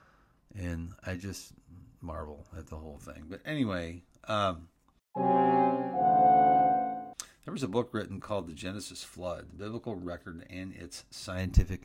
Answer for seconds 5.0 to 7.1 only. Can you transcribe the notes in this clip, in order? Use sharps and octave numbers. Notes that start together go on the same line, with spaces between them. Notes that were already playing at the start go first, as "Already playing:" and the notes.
C3 F#3 C4 C#4 G4 G#5
A1 D2 C5 F5 F#5